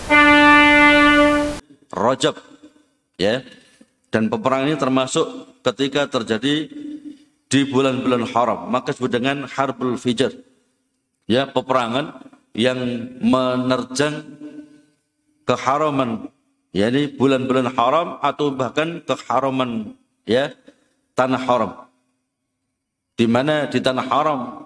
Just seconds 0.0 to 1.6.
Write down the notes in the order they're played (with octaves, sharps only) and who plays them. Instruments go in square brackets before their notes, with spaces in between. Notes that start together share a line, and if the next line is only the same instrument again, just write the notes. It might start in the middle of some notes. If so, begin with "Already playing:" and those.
[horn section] D4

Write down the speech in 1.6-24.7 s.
Rajab. Ya. Dan peperangan ini termasuk ketika terjadi di bulan-bulan haram. Maka disebut dengan Harbul Fijr. Ya, peperangan yang menerjang keharaman yakni bulan-bulan haram atau bahkan keharaman ya tanah haram di mana di tanah haram